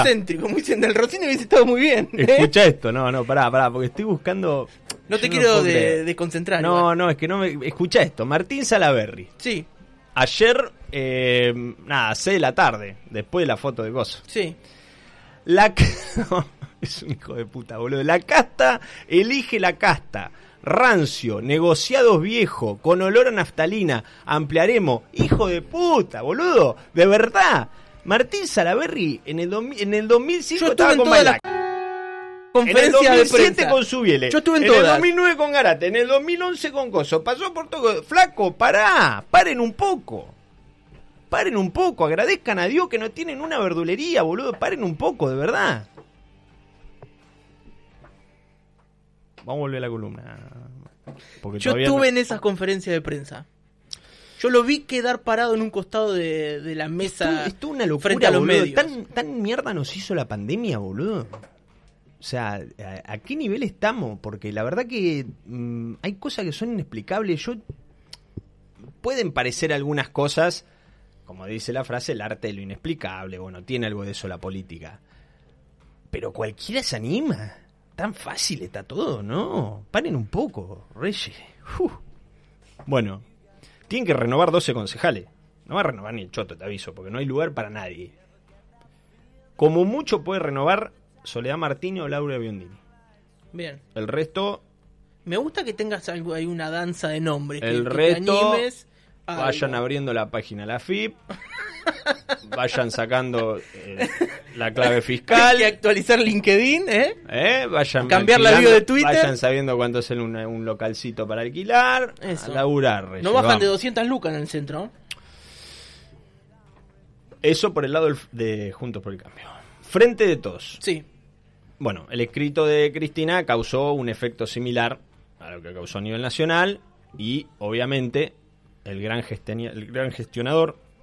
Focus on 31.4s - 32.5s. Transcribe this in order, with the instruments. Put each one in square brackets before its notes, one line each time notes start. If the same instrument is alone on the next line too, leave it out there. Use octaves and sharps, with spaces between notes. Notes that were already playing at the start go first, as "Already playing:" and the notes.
[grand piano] F#4 G4 G#5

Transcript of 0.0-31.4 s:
céntrico, muy céntrico. El Rossini hubiese estado muy bien. ¿eh? Escucha esto, no, no, pará, pará, porque estoy buscando... No te quiero de- desconcentrar. No, igual. no, es que no me... Escucha esto, Martín Salaberry. Sí, Ayer, eh, nada, 6 de la tarde, después de la foto de Gozo. sí. La es un hijo de puta, boludo. La casta elige la casta. Rancio, negociados viejo, con olor a naftalina, ampliaremos. Hijo de puta, boludo. De verdad. Martín Salaberry en el, en el 2005 Yo estuve estaba en con todas las Bailac,